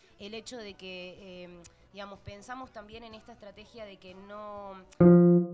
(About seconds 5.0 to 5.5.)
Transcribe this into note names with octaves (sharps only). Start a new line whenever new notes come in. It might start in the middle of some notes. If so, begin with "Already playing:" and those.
F3